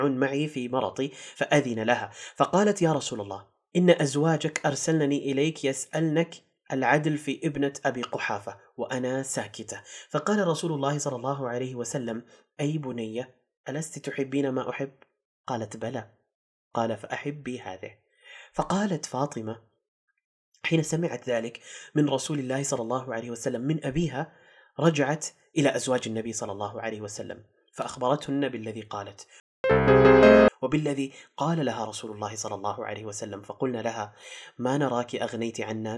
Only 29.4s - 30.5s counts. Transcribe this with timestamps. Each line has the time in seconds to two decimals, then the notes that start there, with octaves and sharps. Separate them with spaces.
29.64 C5
29.70 C2 A4
29.87 C3 G#4 C5
30.05 C3 G#4 C5
30.23 A3 C5 D#5